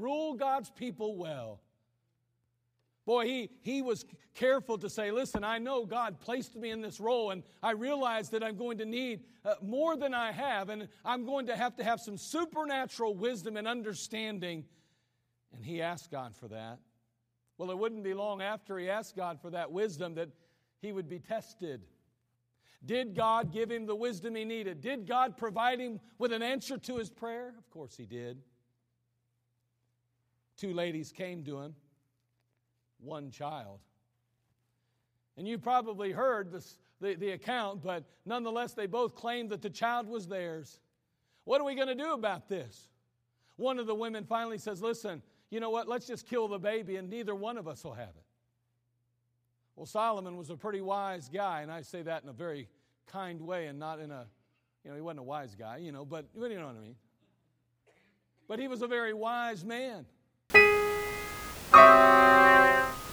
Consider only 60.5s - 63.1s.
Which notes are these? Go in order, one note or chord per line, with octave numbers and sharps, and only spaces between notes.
G#4 B6 D#7
C3 F#3 C4 E5 C#6 D#6